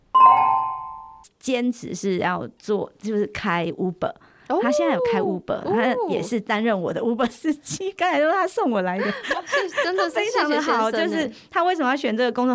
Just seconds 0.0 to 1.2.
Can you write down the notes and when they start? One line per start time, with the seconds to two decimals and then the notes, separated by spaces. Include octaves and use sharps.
0.15 C6
0.20 A#5
0.26 F#5
0.31 G5
0.37 A5